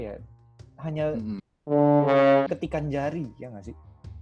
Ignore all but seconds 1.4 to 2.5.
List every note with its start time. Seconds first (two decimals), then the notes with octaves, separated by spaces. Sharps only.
1.67 D3
2.02 C#3